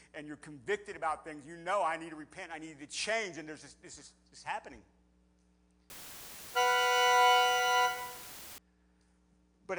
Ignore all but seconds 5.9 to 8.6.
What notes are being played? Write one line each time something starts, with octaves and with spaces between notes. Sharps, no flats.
B4 F#5 B5 F6 F#6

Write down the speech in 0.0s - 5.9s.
and you're convicted about things, you know, I need to repent, I need to change, and there's this, this is this is happening.